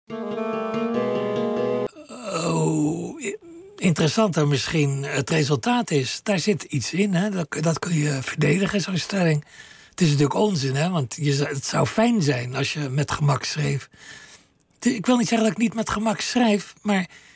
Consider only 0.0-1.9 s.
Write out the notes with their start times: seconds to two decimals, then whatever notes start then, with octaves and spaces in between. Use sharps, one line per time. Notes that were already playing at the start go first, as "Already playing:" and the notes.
0.10 A3 A#3
0.24 G#3
0.31 A#3
0.36 A3
0.53 G3
0.74 A#3
0.94 B2 G#3
1.15 G3
1.36 A#3
1.56 B2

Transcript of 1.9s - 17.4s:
hoe interessanter misschien het resultaat is. Daar zit iets in, hè? Dat, dat kun je verdedigen, zo'n stelling. Het is natuurlijk onzin, hè? want je, het zou fijn zijn als je met gemak schreef. Ik wil niet zeggen dat ik niet met gemak schrijf, maar